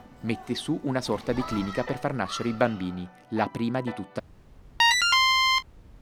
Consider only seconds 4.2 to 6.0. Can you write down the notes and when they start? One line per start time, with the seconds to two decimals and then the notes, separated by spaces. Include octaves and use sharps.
4.80 A#5
4.91 B6
5.02 F6
5.12 C6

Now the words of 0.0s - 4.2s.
mette su una sorta di clinica per far nascere i bambini, la prima di tutta